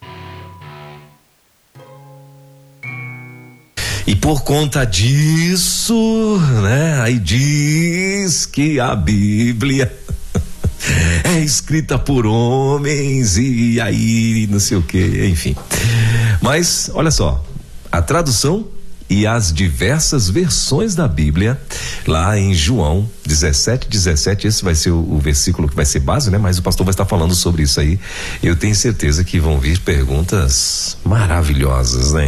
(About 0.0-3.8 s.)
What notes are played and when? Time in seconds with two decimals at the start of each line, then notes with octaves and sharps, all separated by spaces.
0.02 F#2 C3 E3 F#3 B5
0.61 D2 E5 E6
1.75 C#3 C5
2.83 B2 D#3 C#7 D7